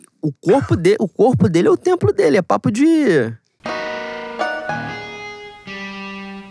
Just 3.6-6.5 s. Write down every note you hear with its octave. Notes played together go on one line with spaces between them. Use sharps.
A#3 D#4 F#4 B4
D#4 D5 F#5
D#2 A#2 G#5
G#4
G3